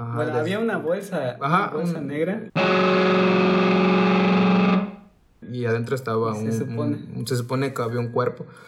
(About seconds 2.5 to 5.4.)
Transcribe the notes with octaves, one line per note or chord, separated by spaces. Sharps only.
F#3 G#3